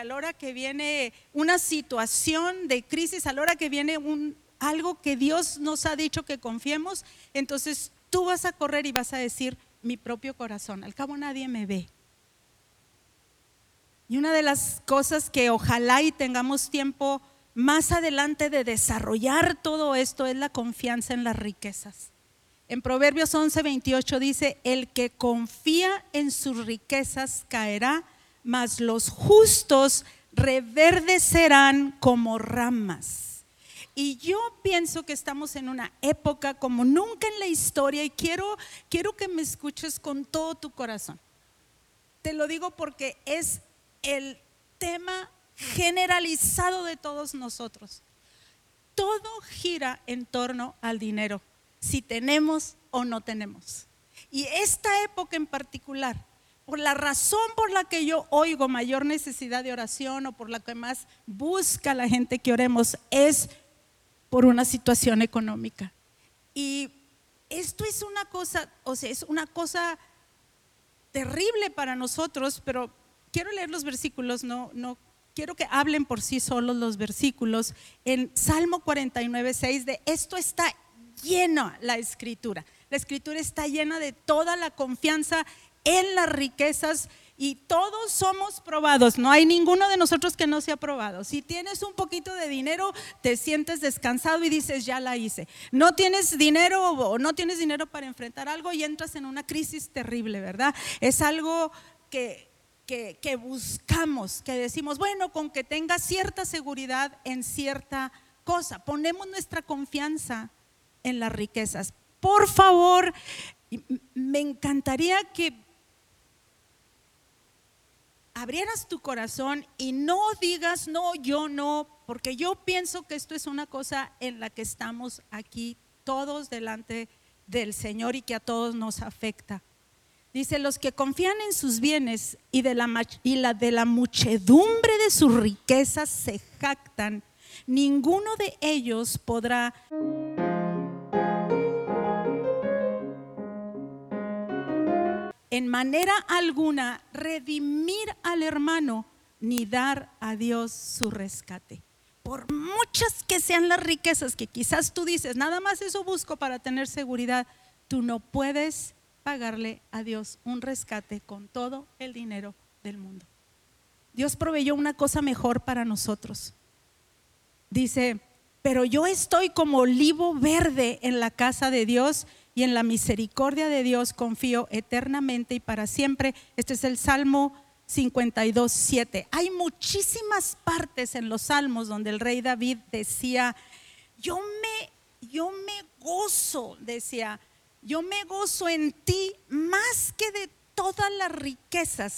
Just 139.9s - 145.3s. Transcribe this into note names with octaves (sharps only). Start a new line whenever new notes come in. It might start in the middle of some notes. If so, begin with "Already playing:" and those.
Already playing: D#4
C#3
F3 G#3
C#3
F3 G#3 G#4
C#3 A#4
F3 G#3 G#4
A#4
G#4
C#3 A#4
C5
G#3 C#5
C5
C#3
G#3
C#3
G#3
C#3 F#4
D#4
G#3 F4
F4
F#4